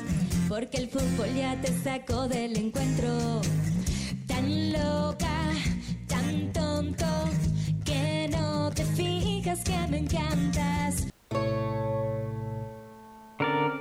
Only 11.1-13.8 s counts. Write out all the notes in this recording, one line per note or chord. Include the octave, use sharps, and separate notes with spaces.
A#1 A2 C3 A3 C#5
D3 C4 C#4 A#4 D5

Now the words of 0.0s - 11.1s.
Porque el fútbol ya te sacó del encuentro. Tan loca, tan tonto, que no te fijas que me encantas.